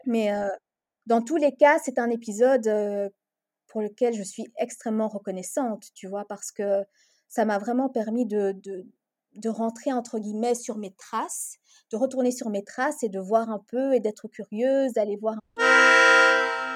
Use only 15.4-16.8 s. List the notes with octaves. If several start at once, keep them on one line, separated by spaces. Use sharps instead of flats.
C4 E4 A#4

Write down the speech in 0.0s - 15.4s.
Mais euh, dans tous les cas, c'est un épisode euh, pour lequel je suis extrêmement reconnaissante, tu vois, parce que ça m'a vraiment permis de, de, de rentrer, entre guillemets, sur mes traces, de retourner sur mes traces et de voir un peu et d'être curieuse, d'aller voir